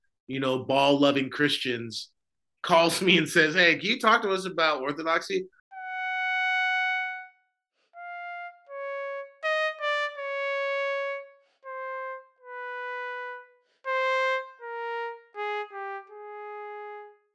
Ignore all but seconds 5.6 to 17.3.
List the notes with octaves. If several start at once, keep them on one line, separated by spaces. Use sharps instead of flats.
F#5
F5
C#5
D#5
D5
C#5
C5
B4
C5
A#4
G#4
G4
G#4